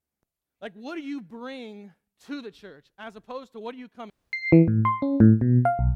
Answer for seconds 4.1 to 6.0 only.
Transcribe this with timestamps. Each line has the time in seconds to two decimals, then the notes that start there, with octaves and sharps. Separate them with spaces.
4.33 C7
4.52 E3
4.68 A2
4.85 C6
5.02 C#4
5.20 A2
5.41 B2
5.65 F5
5.79 B1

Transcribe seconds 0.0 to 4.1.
Like, what do you bring to the church as opposed to what do you come